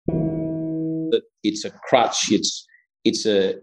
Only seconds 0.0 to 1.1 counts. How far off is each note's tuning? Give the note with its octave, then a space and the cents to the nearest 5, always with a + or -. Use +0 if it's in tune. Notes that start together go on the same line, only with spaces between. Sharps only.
E3 -45